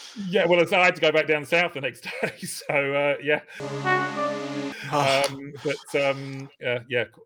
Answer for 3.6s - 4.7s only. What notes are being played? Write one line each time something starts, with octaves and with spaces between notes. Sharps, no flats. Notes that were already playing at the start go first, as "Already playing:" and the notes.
Already playing: C#3 G#3 D4
F#4
D5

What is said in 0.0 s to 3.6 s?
Yeah, well, I had to go back down south the next day. So uh, yeah,